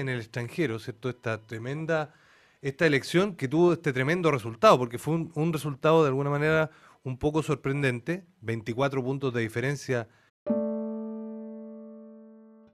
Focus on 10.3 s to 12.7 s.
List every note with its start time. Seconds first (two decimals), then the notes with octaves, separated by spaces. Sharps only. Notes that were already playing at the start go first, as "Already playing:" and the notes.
10.47 A3 D5